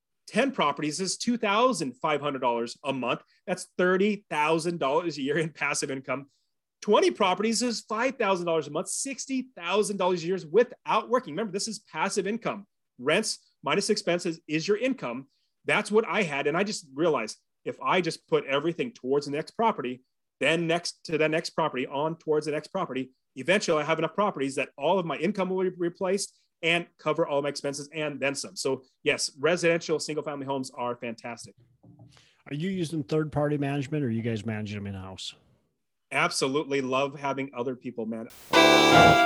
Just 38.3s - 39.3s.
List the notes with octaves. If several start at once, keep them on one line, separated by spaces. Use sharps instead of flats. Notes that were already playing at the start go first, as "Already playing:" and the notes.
D2 E4 G4 B4 C5
A1 D#2 E3 F5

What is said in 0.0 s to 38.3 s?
10 properties is $2,500 a month. That's $30,000 a year in passive income. 20 properties is $5,000 a month, $60,000 a year without working. Remember, this is passive income. Rents minus expenses is your income. That's what I had. And I just realized if I just put everything towards the next property, then next to the next property, on towards the next property, eventually I have enough properties that all of my income will be replaced and cover all my expenses and then some. So, yes, residential single family homes are fantastic. Are you using third party management or you guys managing them in house? absolutely love having other people, man.